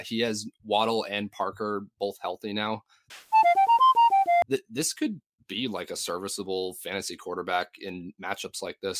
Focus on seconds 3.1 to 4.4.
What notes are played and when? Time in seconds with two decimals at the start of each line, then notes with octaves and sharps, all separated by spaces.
3.33 A5
3.44 F5
3.56 G5
3.68 A#5
3.80 C6
3.96 A#5
4.11 G5
4.27 F5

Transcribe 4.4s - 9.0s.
This could be like a serviceable fantasy quarterback in matchups like this.